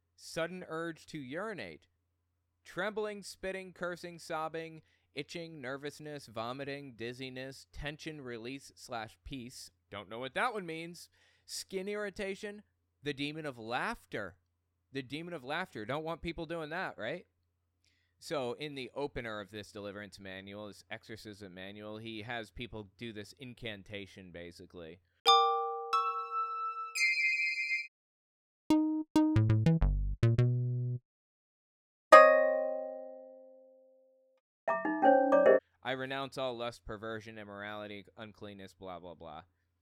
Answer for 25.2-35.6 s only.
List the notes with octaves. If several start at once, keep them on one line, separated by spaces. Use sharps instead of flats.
A#4 G5 D6
C#6 E6
C7 D7 D#7
D#4
D#4
A2
A2
E3
G1
A#2
B2
C4 C#5 D#5
E5 A#5 D6
D#4
C#4 D4 C5 C#5
C#5 D5 A#5 D6
G4 G#4 A#4 C5 D#5 E5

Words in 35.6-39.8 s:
I renounce all lust, perversion, immorality, uncleanness, blah, blah, blah.